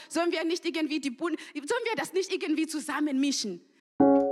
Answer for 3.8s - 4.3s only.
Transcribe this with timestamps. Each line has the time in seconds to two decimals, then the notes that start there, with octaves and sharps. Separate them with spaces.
4.00 C#4 G#4 C#5 F#5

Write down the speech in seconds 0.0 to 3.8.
Sollen wir nicht irgendwie die Bund, sollen wir das nicht irgendwie zusammenmischen?